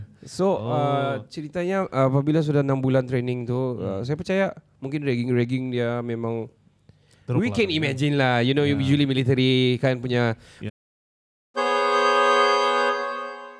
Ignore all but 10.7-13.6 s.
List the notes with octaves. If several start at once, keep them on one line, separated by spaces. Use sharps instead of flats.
B3 G#4 C5 C#5 G6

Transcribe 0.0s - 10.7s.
So Oh. uh, ceritanya uh, apabila sudah 6 bulan training tu uh, saya percaya mungkin ragging-ragging dia memang Teruk We lah. can imagine lah You know usually military kan punya Ya.